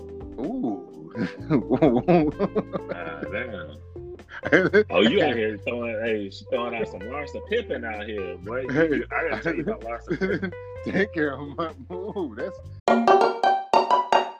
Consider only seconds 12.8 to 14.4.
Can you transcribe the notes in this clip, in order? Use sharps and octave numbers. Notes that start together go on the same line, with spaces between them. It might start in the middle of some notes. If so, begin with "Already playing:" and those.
A#3
G4
A#4
G5
A#5
B5
A#5